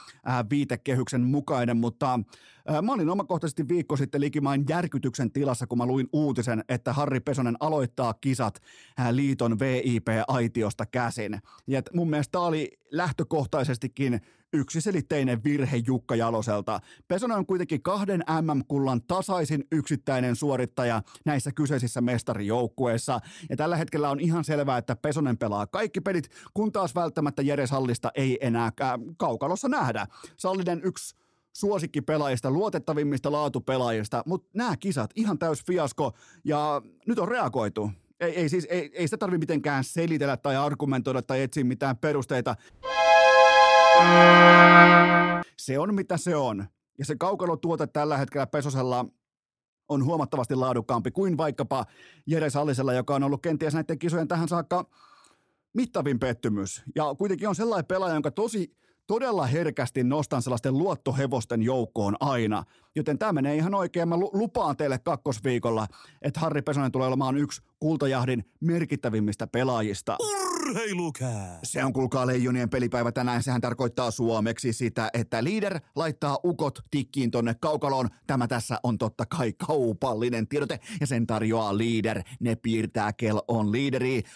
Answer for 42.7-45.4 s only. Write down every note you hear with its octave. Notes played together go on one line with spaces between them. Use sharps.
C5 E5 G#5
F3 D#4